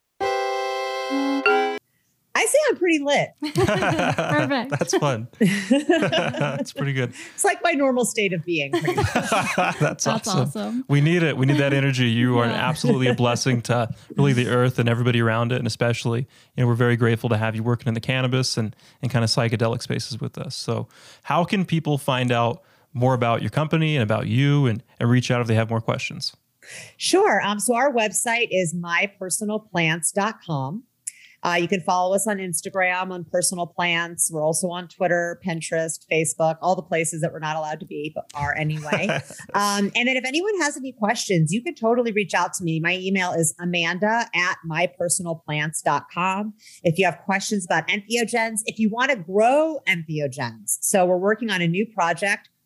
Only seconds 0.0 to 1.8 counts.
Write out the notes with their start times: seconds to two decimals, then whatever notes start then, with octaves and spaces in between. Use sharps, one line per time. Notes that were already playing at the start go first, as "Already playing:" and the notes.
0.20 G4 B4 C5 E5
1.10 C#4
1.46 C4 E4 G#4 G5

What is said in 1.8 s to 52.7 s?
I say I'm pretty lit. Perfect. That's fun. That's pretty good. It's like my normal state of being. That's, That's awesome. awesome. We need it. We need that energy. You are absolutely a blessing to really the earth and everybody around it. And especially, you know, we're very grateful to have you working in the cannabis and, and kind of psychedelic spaces with us. So, how can people find out more about your company and about you and, and reach out if they have more questions? Sure. Um, so our website is mypersonalplants.com. Uh, you can follow us on Instagram on Personal Plants. We're also on Twitter, Pinterest, Facebook, all the places that we're not allowed to be, but are anyway. um, and then if anyone has any questions, you can totally reach out to me. My email is amanda at mypersonalplants.com. If you have questions about entheogens, if you want to grow entheogens. So we're working on a new project